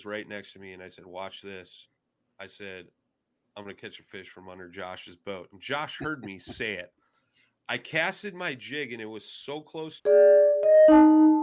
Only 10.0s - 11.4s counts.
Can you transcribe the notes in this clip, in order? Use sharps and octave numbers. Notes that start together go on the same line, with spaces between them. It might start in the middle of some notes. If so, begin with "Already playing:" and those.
G#4 D5
D#5
D#4 A5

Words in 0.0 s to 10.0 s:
right next to me, and I said, "Watch this." I said, "I'm going to catch a fish from under Josh's boat," and Josh heard me say it. I casted my jig, and it was so close